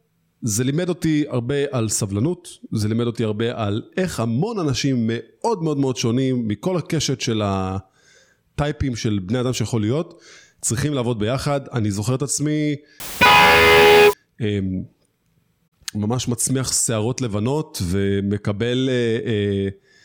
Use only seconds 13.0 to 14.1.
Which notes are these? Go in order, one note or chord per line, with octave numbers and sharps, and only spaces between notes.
G#4 B4